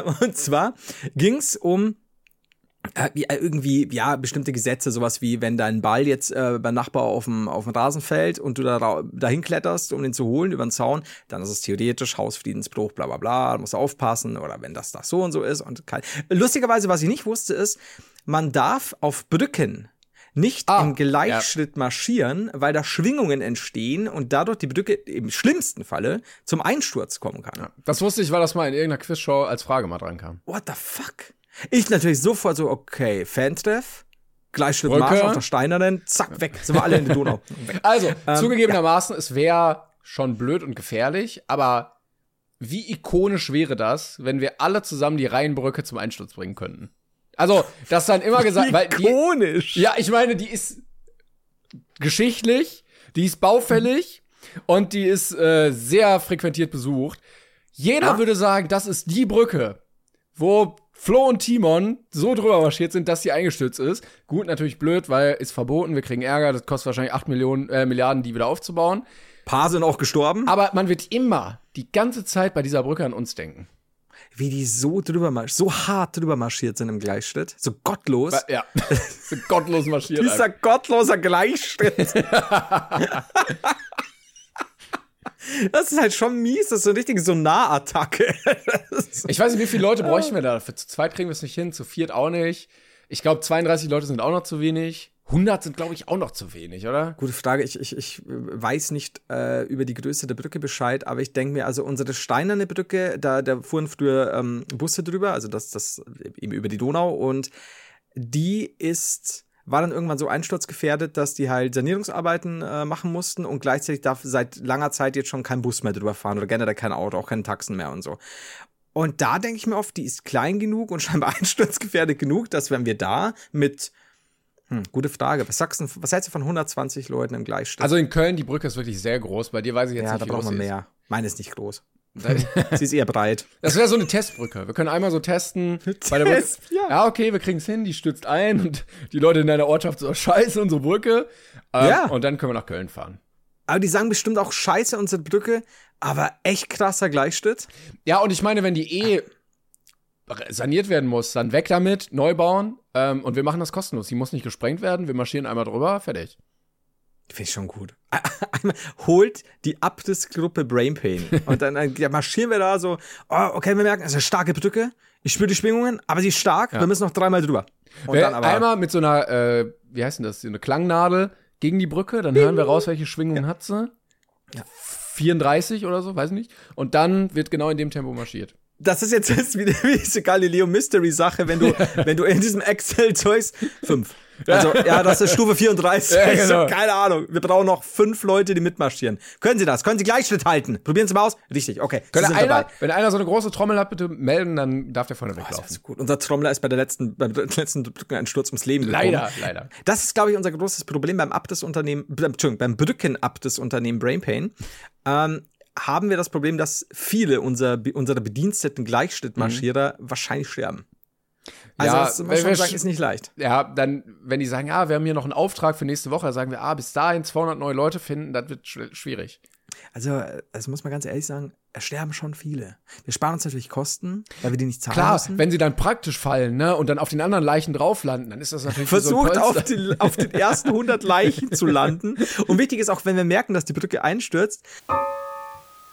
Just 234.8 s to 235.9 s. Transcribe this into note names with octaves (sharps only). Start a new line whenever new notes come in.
C#5 A5 C6 D6 D#6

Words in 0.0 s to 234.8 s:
Äh, und zwar ging's um äh, äh, irgendwie, ja, bestimmte Gesetze, sowas wie, wenn dein Ball jetzt äh, beim Nachbar auf dem, auf dem Rasen fällt und du da dahin kletterst, um den zu holen über den Zaun, dann ist es theoretisch Hausfriedensbruch, bla bla bla, da musst du aufpassen, oder wenn das das so und so ist. Und kein Lustigerweise, was ich nicht wusste, ist, man darf auf Brücken nicht ah, im Gleichschritt ja. marschieren, weil da Schwingungen entstehen und dadurch die Brücke im schlimmsten Falle zum Einsturz kommen kann. Ja, das wusste ich, weil das mal in irgendeiner Quizshow als Frage mal dran kam. What the fuck? Ich natürlich sofort so, okay, Fantreff, Gleichschritt Marsch auf der Steinernen, zack, weg, sind wir alle in der Donau. also, ähm, zugegebenermaßen, ja. es wäre schon blöd und gefährlich, aber wie ikonisch wäre das, wenn wir alle zusammen die Rheinbrücke zum Einsturz bringen könnten? Also, das dann immer gesagt, weil ikonisch. Die, ja, ich meine, die ist geschichtlich, die ist baufällig und die ist äh, sehr frequentiert besucht. Jeder ja. würde sagen, das ist die Brücke, wo Flo und Timon so drüber marschiert sind, dass sie eingestürzt ist. Gut, natürlich blöd, weil ist verboten, wir kriegen Ärger, das kostet wahrscheinlich 8 Millionen, äh, Milliarden, die wieder aufzubauen. Paar sind auch gestorben. Aber man wird immer die ganze Zeit bei dieser Brücke an uns denken. Wie die so drüber marschiert, so hart drüber marschiert sind im Gleichschritt. So gottlos. Ja, so gottlos marschiert. Dieser gottloser Gleichschritt. Das ist halt schon mies, das ist so eine richtige Sonarattacke. ich weiß nicht, wie viele Leute bräuchten wir da? Für zu zweit kriegen wir es nicht hin, zu viert auch nicht. Ich glaube, 32 Leute sind auch noch zu wenig. 100 sind, glaube ich, auch noch zu wenig, oder? Gute Frage. Ich, ich, ich weiß nicht äh, über die Größe der Brücke Bescheid, aber ich denke mir, also unsere steinerne Brücke, da, da fuhren früher ähm, Busse drüber, also das, das eben über die Donau und die ist war dann irgendwann so einsturzgefährdet, dass die halt Sanierungsarbeiten äh, machen mussten und gleichzeitig darf seit langer Zeit jetzt schon kein Bus mehr drüber fahren oder generell kein Auto, auch keine Taxen mehr und so. Und da denke ich mir oft, die ist klein genug und scheinbar einsturzgefährdet genug, dass wenn wir da mit hm, gute Frage. Was sagst du, was hältst du von 120 Leuten im Gleichstand? Also in Köln, die Brücke ist wirklich sehr groß. Bei dir weiß ich jetzt ja, nicht, wie groß Ja, da braucht man mehr. Meine ist nicht groß. Sie ist eher breit. Das wäre so eine Testbrücke. Wir können einmal so testen. Bei der Test, ja. ja, okay, wir kriegen's hin, die stürzt ein und die Leute in deiner Ortschaft so, scheiße, unsere Brücke. Ähm, ja. Und dann können wir nach Köln fahren. Aber die sagen bestimmt auch scheiße, unsere Brücke, aber echt krasser Gleichschritt. Ja, und ich meine, wenn die eh saniert werden muss, dann weg damit, neu bauen ähm, und wir machen das kostenlos. Die muss nicht gesprengt werden, wir marschieren einmal drüber, fertig. Finde ich schon gut. Einmal holt die Abtis-Gruppe Brainpain. Und dann, dann ja, marschieren wir da so, oh, okay, wir merken, es ist eine starke Brücke. Ich spüre die Schwingungen, aber sie ist stark. Ja. Wir müssen noch dreimal drüber. Und dann aber einmal mit so einer, äh, wie heißt denn das, so eine Klangnadel gegen die Brücke, dann hören wir raus, welche Schwingungen ja. hat sie. 34 oder so, weiß nicht. Und dann wird genau in dem Tempo marschiert. Das ist jetzt, jetzt wie, wie diese Galileo Mystery Sache, wenn du, wenn du in diesem Excel-Zeugs fünf. Also, ja, das ist Stufe 34. Ja, genau. Keine Ahnung. Wir brauchen noch fünf Leute, die mitmarschieren. Können Sie das? Können Sie Gleichschritt halten? Probieren Sie mal aus. Richtig, okay. Sind einer, dabei. wenn einer so eine große Trommel hat, bitte melden, dann darf der vorne Das weglaufen. ist gut. Unser Trommler ist bei der letzten, beim letzten Brückeneinsturz ums Leben gekommen. Leider, leider. Das ist, glaube ich, unser großes Problem beim Abdesunternehmen, beim, Entschuldigung, beim Brückenabdesunternehmen Brainpain. Ähm, haben wir das Problem, dass viele unserer, unserer Bediensteten Gleichschrittmarschierer wahrscheinlich sterben. Also, Ja, das muss schon sagen, ist nicht leicht. Ja, dann, wenn die sagen, ja, wir haben hier noch einen Auftrag für nächste Woche, sagen wir, ah, bis dahin 200 neue Leute finden, das wird sch schwierig. Also, das muss man ganz ehrlich sagen, sterben schon viele. Wir sparen uns natürlich Kosten, weil wir die nicht zahlen Klar, müssen. wenn sie dann praktisch fallen, ne, und dann auf den anderen Leichen drauf landen, dann ist das natürlich wie so ein versucht auf, den, auf den ersten 100 Leichen zu landen. Und wichtig ist auch, wenn wir merken, dass die Brücke einstürzt,